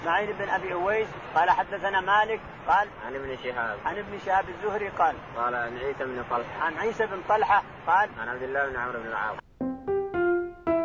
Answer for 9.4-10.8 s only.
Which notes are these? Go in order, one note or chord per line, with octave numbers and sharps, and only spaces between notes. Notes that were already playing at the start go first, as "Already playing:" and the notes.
C4
G4
F4
E4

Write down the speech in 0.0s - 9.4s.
إسماعيل بن أبي أويس قال حدثنا مالك قال عن ابن شهاب. عن ابن شهاب الزهري قال قال عن عيسى بن طلحة. عن عيسى بن طلحة قال عن عبد الله بن عمرو بن العاص.